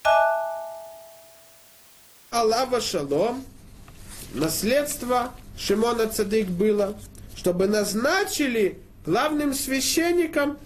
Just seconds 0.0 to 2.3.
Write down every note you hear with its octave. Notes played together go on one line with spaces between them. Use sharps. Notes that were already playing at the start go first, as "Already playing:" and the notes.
D#5 E5 G#5 A5 D6 F#6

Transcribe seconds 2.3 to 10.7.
Аллава Шалом, наследство Шимона Цадык было, чтобы назначили главным священником